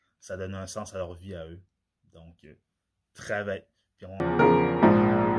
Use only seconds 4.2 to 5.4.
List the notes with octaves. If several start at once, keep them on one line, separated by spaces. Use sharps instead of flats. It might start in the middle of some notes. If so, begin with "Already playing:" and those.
Already playing: E2 C#3 F3
E2 C#3 F3 A#4
A#1 G#2 F3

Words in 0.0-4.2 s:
ça donne un sens à leur vie à eux. Donc, euh, travailler,